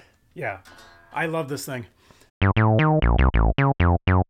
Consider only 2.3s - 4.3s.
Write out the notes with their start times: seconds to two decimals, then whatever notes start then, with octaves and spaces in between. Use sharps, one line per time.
2.42 G2
2.57 A2
2.79 D#3
3.02 A#1
3.18 C2
3.34 A1
3.58 C#3
3.80 F2
4.07 F#2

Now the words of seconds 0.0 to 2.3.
Yeah i love this thing.